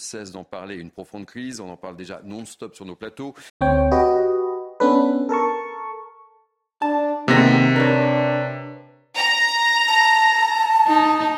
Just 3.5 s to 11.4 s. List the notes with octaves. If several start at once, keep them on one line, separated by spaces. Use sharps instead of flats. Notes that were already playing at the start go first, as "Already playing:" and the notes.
D2 C4 C#5 G5
F#4 G4 B4 D#5
B3 C#4 D4 A4 B4
A4 A#4 A5 C#6
D4 A5
C3 D#3 A#3 B3 G#4 A#6
D4 A#4 B4 C#5
A#5
A5
D#4